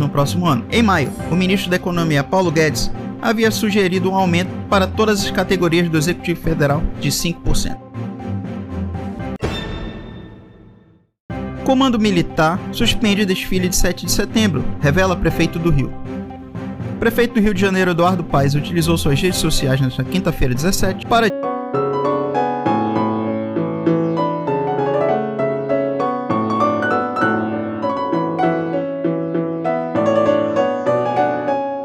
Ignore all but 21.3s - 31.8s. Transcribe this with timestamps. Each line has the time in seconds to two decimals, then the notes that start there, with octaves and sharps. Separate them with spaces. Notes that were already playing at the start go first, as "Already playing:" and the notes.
Already playing: C#4
21.43 B3 C#6
21.73 C#3 E6
21.93 B5
22.04 D4 C#6
22.35 B3 G#5
22.66 A2 G#5
22.96 A2 B5
23.26 C#4
23.56 E3
23.86 E3
24.17 D4 B5
24.47 C#3 A5
24.67 F#5
24.78 C#3 G#5
24.86 C#5
24.94 D5
25.01 E5
25.08 A3 F#5
25.39 C#3 E5
25.69 C#4 E5
25.99 B3 C#6
26.30 A2 C#6
26.50 C#6
26.60 D4 D6
26.82 F#6
26.91 B3 E6
27.16 E6
27.21 A2 F#6
27.52 D4
27.82 C#4 B5
27.90 C#6
27.97 B5
28.12 E3 B5
28.39 F#5
28.43 E3 E5
28.73 C#4
29.04 E3
29.34 E3
29.64 B3 E5
29.95 A2 D5
30.06 C#5
30.16 D5
30.26 D4 C#5
30.56 B3 C#5
30.86 B2 D5
31.05 G#5
31.16 D4 F#5
31.47 C#4 G#5